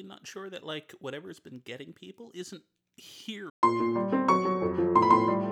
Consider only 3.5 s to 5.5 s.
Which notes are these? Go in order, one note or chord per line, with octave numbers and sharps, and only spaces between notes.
A#2 C6
A#2
G3
C4
F#3 C#6
F#3
F2
F3
A2 C6
B5
A2 C6
G3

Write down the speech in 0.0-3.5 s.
not sure that like whatever's been getting people isn't here